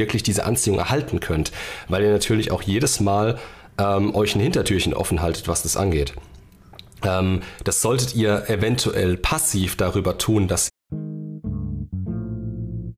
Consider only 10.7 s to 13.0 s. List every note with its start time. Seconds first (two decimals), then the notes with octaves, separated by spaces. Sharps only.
10.92 D#3 G#3
11.44 C#2 G2 A3
11.93 F#2
12.06 A#1 A2 F3 A3